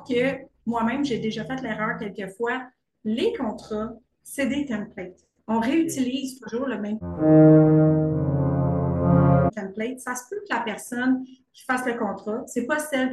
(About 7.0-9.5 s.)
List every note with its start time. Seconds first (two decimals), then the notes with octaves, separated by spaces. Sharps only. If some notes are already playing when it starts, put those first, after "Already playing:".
Already playing: F2
7.16 D#3
8.09 F2 C#3
9.00 C#3 F3